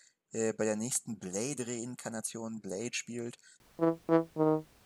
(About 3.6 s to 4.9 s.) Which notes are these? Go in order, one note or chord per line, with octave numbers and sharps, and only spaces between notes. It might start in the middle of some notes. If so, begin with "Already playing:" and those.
E3
E3
D#3